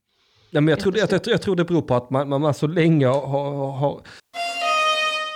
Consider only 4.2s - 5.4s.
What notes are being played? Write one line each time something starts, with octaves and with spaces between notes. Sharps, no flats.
F5
D#5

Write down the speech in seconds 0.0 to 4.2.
Ja, men jag, tror, jag, jag, jag tror det beror på att man, man, så länge har, har,